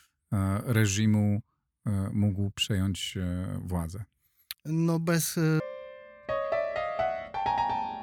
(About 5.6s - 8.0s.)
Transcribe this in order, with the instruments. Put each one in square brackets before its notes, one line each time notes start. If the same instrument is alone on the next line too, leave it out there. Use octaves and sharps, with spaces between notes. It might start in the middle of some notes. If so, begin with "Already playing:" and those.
Already playing: [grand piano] C5 D5
C#5 D#5
D5 E5
D#5 F5
E5 F#5
G5 A5
G#5 A#5
G#5 A#5
G5 A5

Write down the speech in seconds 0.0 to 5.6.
e, reżimu e, mógł przejąć e, władzę. No bez e,